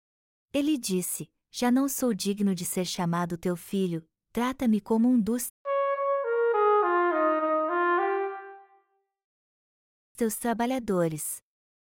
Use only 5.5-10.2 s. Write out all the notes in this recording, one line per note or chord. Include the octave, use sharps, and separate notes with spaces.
C#5
C#5
A#4
G#4
F4
D#4
D#4
F4
G4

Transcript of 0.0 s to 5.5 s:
Ele disse: Já não sou digno de ser chamado teu filho, trata-me como um dos